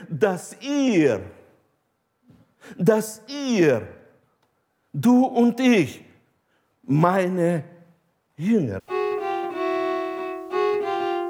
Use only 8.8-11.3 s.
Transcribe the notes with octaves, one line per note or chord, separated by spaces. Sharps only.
F#4 G#4
F4 G4
E4 F#4
F#4 G#4
F4 G4